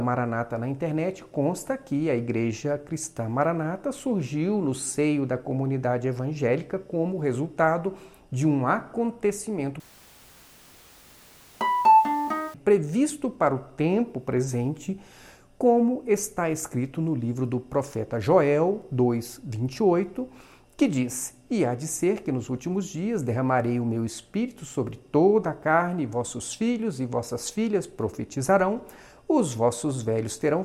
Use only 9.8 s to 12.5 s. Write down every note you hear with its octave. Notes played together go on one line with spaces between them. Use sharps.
B5
A5
D4
D#4